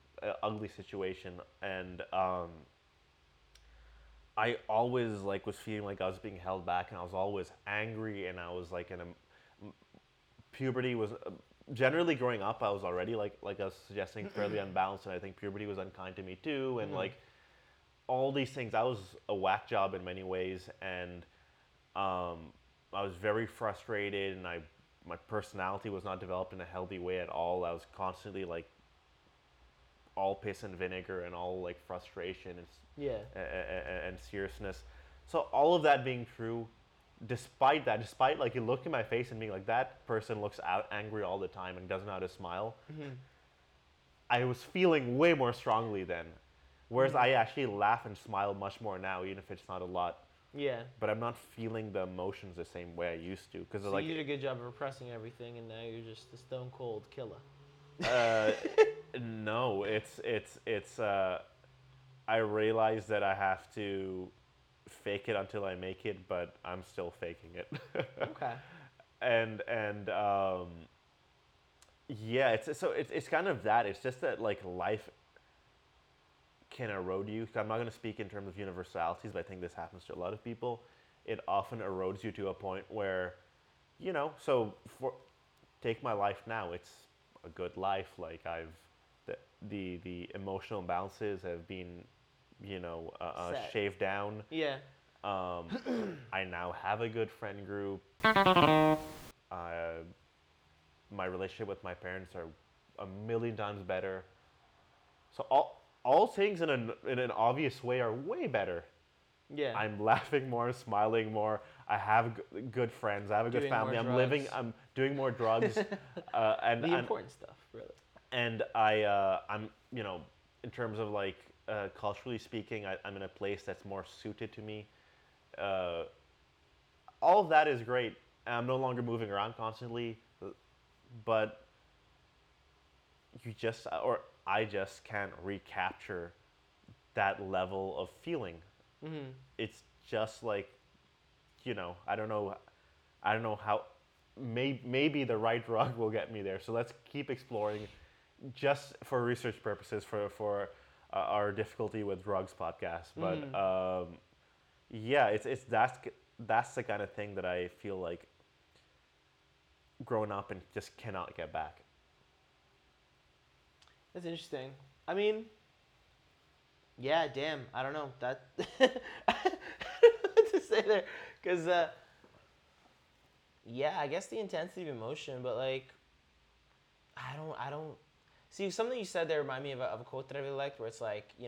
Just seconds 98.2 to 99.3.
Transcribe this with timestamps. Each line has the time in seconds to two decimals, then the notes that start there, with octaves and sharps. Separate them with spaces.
98.25 A3
98.36 G3
98.46 F#3
98.56 F3
98.62 D3
98.67 D#3